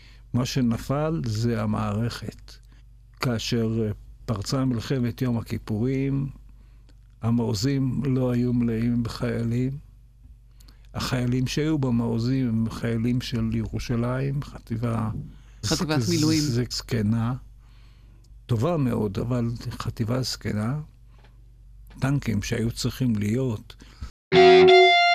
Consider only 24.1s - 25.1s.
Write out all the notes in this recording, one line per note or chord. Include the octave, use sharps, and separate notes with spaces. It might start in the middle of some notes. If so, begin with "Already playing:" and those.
F2 F#4 F5
F5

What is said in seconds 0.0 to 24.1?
מה שנפל זה המערכת. כאשר פרצה מלחמת יום הכיפורים, המעוזים לא היו מלאים בחיילים. החיילים שהיו במעוזים הם חיילים של ירושלים, חטיבה... חטיבת מילואים. זה זקנה. טובה מאוד, אבל חטיבה זקנה, טנקים שהיו צריכים להיות